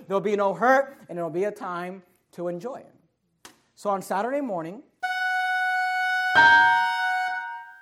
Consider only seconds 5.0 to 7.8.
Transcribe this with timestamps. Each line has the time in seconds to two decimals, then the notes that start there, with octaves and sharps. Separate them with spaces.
5.03 F#5
6.36 A#5 G6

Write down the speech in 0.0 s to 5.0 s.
There'll be no hurt and it'll be a time to enjoy it. So on Saturday morning,